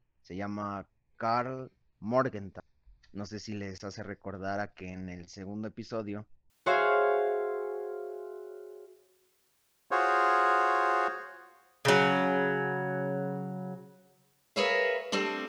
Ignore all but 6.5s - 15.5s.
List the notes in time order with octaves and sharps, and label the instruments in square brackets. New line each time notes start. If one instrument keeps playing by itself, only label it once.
[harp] F#4 G#4 C5 C#5 E5 F5
[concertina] F4 F#4 G#4 C5 C#5
[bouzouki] C#3 F#3
[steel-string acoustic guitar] G#4 A#4 B4 C#5 E5 F5
G3 A3 C4 D4